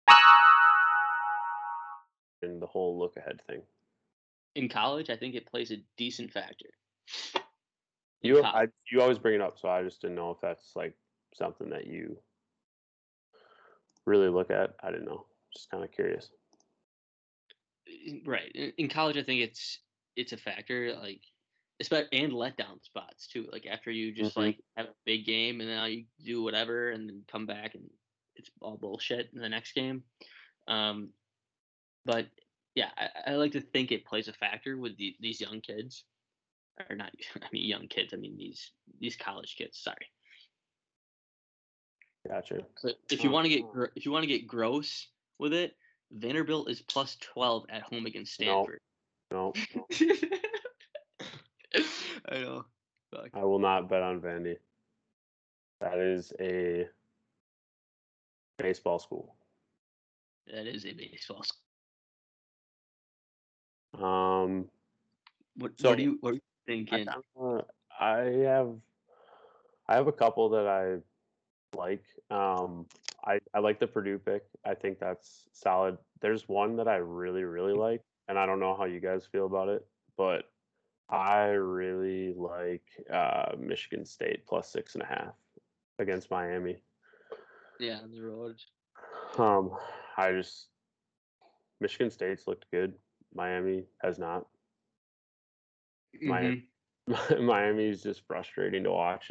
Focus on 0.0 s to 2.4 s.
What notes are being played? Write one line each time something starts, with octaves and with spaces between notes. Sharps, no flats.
G#5 A#5 C#6 D#6 E6 F#6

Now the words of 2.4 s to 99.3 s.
in the whole look ahead thing? In college, I think it plays a decent factor. In You I, you always bring it up, so I just didn't know if that's like something that you really look at. I didn't know. Just kind of curious. right in, in college i think it's it's a factor like especially and letdown spots too like after you just Mhm. like have a big game and then you do whatever and then come back and it's all bullshit in the next game. Um, but yeah, I, I like to think it plays a factor with the, these young kids, or not. I mean, young kids. I mean these these college kids. Sorry. Gotcha. But if you want to get gr- if you want to get gross with it, Vanderbilt is plus twelve at home against No. Stanford. No, I know. Fuck. I will not bet on Vandy. That is a baseball school. That is a baseball. sc- Um, What, So- what do you what are you I, thinking? kinda- I have I have a couple that I like. Um, I I like the Purdue pick. I think that's solid. There's one that I really really like, and I don't know how you guys feel about it, but I really like uh, Michigan State plus six and a half against Miami. yeah, on the road. Um, I just Michigan State's looked good. Miami has not. Miami, mm-hmm. Miami is just frustrating to watch,